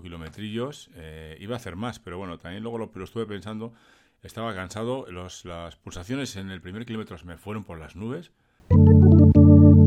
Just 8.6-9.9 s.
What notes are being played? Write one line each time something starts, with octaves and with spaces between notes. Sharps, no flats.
F#2 D3 A3 B4
A4
F#4
E4
D4
F#2 D3 A3 D4